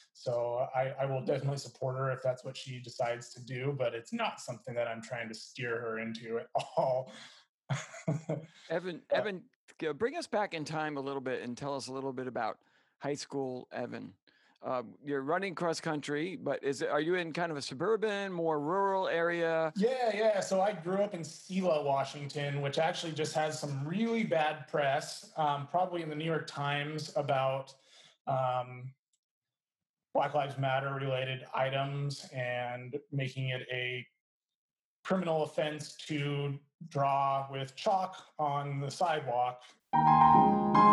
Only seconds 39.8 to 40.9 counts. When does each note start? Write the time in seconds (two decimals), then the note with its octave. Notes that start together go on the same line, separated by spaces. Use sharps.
39.93 D#3 A#3 G5 A#5
40.07 G#5 C6
40.21 G5 A#5
40.34 C#3 F3 G#3
40.74 F3 G#3 G#5 C6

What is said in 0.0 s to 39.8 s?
So I, I will definitely support her if that's what she decides to do, but it's not something that I'm trying to steer her into at all. Evan, Evan, bring us back in time a little bit and tell us a little bit about high school Evan. Um, you're running cross country, but is it, are you in kind of a suburban, more rural area? yeah, yeah. So I grew up in Selah, Washington, which actually just has some really bad press, um, probably in the New York Times about um, Black Lives Matter related items and making it a criminal offense to draw with chalk on the sidewalk,